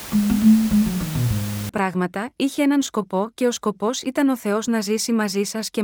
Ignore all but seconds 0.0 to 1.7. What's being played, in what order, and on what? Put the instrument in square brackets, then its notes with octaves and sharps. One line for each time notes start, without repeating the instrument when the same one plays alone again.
[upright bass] G#3
B3
A3
G#3
F#3
D#3
B2
G#2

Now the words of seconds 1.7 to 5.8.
πράγματα είχε έναν σκοπό και ο σκοπός ήταν ο Θεός να ζήσει μαζί σας και